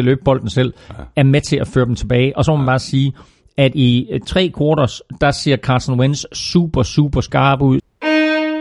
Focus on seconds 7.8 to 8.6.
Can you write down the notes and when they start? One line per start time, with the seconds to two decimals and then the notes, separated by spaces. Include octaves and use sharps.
8.02 D#4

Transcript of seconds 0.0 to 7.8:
at løbe bolden selv, er med til at føre dem tilbage. Og så må man bare sige, at i øh, tre quarters, der ser Carson Wentz super, super skarp ud.